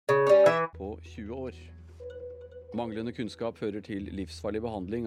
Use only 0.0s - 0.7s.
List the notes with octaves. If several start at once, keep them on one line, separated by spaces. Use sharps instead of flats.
C#3
G3 C#4
E3 E5